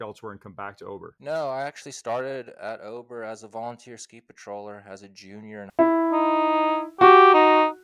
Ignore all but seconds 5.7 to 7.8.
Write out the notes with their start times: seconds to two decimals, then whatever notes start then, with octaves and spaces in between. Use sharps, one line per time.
5.79 E4
6.12 D#4
7.01 F#4 G4
7.34 D#4